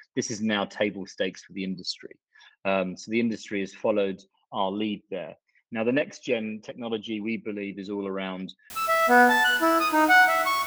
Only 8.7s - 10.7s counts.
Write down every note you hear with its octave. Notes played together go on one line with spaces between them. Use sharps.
E6
E5
B3
A5
F#6
E4
D#6
D#4
F#5
E5
C#6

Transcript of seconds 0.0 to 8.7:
This is now table stakes for the industry. Um, so the industry has followed our lead there. Now the next gen technology we believe is all around